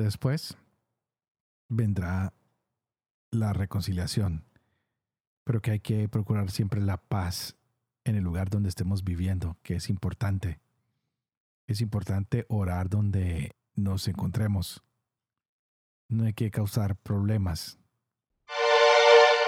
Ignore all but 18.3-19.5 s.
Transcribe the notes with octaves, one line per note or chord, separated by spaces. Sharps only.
A#4 D5 F#5 A5 C6 D6